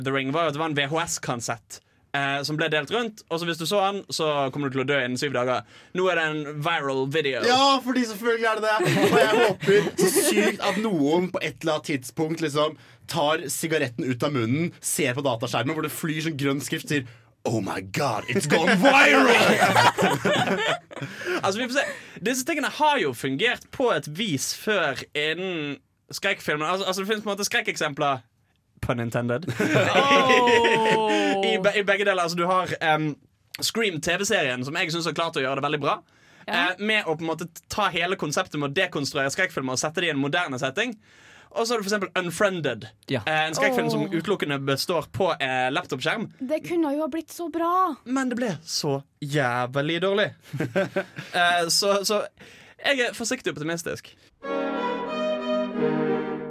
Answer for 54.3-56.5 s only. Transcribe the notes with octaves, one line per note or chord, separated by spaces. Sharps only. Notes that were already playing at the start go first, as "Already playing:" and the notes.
D#3 G3 A#3 C#4 C#5
B4
G3 B3 D#5
D#5
D#3 G#3 B3 G#4
G4